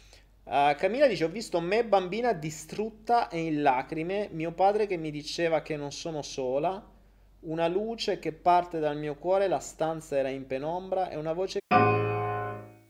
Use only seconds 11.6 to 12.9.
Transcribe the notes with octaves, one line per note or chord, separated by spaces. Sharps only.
A1 G#3 C5 F#5 D6 D#7